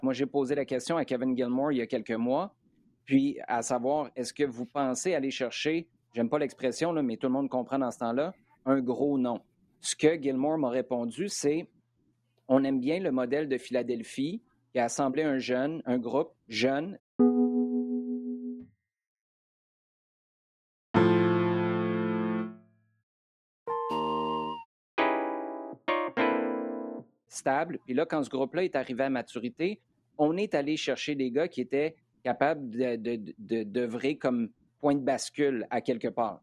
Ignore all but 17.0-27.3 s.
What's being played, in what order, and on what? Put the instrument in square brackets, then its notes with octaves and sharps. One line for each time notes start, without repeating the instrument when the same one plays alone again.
[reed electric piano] B3 G#4
[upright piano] A2 F3
[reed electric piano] A#4 A5 [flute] C6
[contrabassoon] D#2 [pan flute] A#5
[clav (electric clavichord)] C#4 D#4 E4 G4 G#4 B4
D#4 F4 C#5 D5
A#3 C4 D4 E4 A4 B4